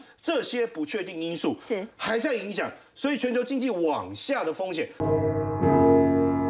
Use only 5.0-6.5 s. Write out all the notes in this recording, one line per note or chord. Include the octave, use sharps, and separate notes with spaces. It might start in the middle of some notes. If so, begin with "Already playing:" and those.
Already playing: G#1 F#2 C#3
F#2 C#3 F3 A#3